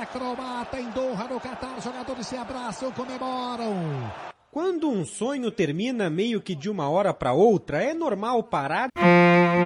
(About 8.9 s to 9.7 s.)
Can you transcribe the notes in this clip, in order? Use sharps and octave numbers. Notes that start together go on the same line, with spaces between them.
F3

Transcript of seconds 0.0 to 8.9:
croata em Doha, no Catar. Jogadores se abraçam, comemoram. Quando um sonho termina meio que de uma hora para outra, é normal parar